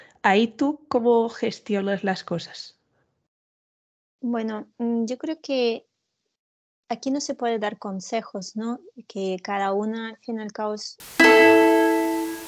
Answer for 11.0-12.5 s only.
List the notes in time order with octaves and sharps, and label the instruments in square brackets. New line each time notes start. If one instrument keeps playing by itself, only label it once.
[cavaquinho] E4 A4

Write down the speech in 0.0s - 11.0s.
Ahí tú, ¿cómo gestionas las cosas? Bueno, mm, yo creo que aquí no se puede dar consejos, ¿no? Que cada uno, al fin y al cabo,